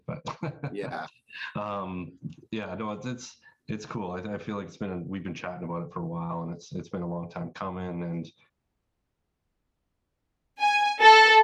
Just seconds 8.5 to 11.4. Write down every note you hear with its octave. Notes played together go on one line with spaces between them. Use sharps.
G#5
A4